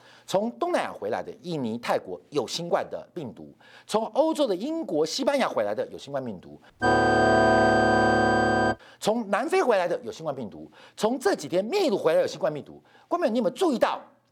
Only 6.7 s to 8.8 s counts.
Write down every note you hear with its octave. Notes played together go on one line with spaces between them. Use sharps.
D2 A2 B3 G6